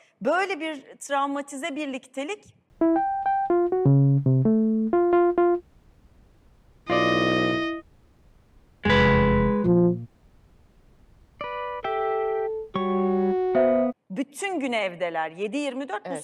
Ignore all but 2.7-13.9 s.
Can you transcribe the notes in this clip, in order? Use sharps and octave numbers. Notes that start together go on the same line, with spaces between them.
E4
G5
G5
F4
F#4
C#3
C3
A3
F4
F4
F4
B1 E4 F4 D5 D#5
F1 E2 G#3 B4
A#2 F3 A#3
B4 D5
G4 A4 E5 G5
G3 F#4 C#5 C#6
B3 C5 E5 F5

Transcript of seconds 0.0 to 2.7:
Böyle bir travmatize birliktelik